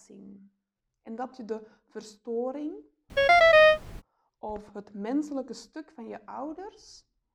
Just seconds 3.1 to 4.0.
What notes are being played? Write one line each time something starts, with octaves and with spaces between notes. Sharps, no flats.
C#5
F5
E5
D#5